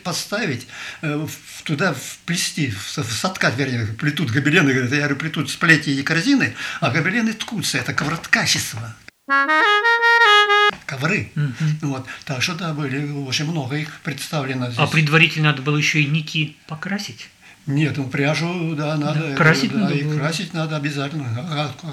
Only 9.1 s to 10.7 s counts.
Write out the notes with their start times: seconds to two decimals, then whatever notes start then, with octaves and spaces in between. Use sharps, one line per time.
9.30 C#4
9.48 D#4
9.61 A#4
9.66 G#4
9.83 A#4
10.01 A#4
10.19 A#4
10.26 G#4
10.49 G#4